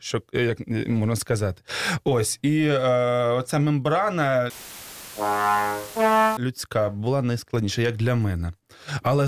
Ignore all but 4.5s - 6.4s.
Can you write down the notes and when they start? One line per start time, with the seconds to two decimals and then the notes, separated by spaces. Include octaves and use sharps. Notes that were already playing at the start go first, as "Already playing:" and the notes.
5.18 G#2
5.96 A3